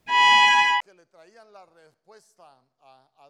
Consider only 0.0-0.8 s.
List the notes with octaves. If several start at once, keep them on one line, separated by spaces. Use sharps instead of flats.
G#5 B5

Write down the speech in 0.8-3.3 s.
que le traían la respuesta a,